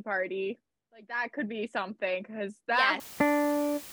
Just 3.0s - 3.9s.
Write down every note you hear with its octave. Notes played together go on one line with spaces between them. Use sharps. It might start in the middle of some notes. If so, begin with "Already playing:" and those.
D4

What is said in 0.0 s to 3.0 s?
party. Like that could be something because that Yes.